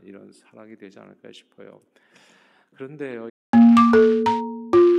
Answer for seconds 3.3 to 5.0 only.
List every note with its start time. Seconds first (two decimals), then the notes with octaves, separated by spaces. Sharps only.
3.53 A#3
3.77 D6
3.93 A4
4.26 A#5
4.73 F4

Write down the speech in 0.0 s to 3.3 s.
이런 사랑이 되지 않을까 싶어요. 그런데요,